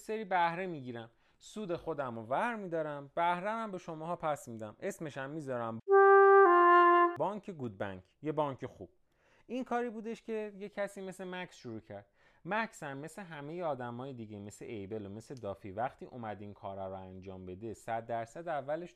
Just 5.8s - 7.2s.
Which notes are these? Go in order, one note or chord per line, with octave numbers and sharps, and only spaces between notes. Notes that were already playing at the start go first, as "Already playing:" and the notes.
G4
F4